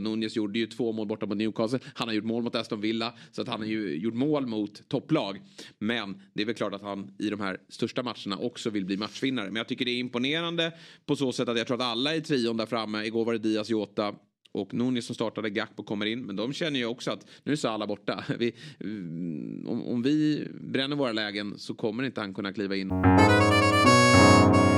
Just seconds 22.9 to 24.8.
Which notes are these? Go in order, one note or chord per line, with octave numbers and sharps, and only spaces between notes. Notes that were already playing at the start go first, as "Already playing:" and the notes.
Already playing: F#2
F#2
G#2 A4
B4
C#5
D5
C#5
D5
B2 C#5
F#2
G#2
C#5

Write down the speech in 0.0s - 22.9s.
Nunez gjorde ju två mål borta mot Newcastle. Han har gjort mål mot Aston Villa. Så att han har ju gjort mål mot topplag. Men det är väl klart att han i de här största matcherna också vill bli matchvinnare. Men jag tycker det är imponerande på så sätt att jag tror att alla i trion där framme, igår var det Diaz, Jota, och Nunez som startade, Gakpo kommer in. Men de känner ju också att nu är Salah borta. Vi, mm, om, om, vi bränner våra lägen så kommer inte han kunna kliva in